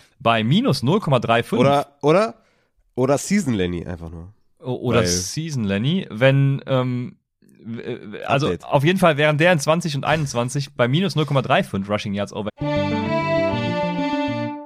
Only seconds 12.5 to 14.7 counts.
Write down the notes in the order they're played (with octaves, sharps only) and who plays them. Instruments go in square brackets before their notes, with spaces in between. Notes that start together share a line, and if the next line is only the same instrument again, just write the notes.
[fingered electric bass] D3 [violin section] D4
[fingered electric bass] G2
A3
[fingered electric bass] D3 [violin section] E4
[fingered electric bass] G2
G2
[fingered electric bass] A#2 [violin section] D4
[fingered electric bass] F3
F3
[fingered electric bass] C#4 [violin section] D4
[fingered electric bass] C#4
A#2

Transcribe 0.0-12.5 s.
bei minus 0,35 Oder, oder, oder Season Lenny einfach nur. Oder Weil- Season Lenny, wenn ähm, äh, also Update. auf jeden Fall während der in 20 und 21 bei minus 0,35 Rushing Yards over